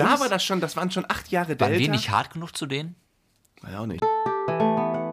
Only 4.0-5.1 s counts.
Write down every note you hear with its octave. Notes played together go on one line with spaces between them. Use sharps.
A4
G4
E3
A3
B3
F#5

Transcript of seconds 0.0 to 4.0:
Da war das schon, das waren schon acht Jahre waren Delta. wir nicht hart genug zu denen, Weiß auch nicht.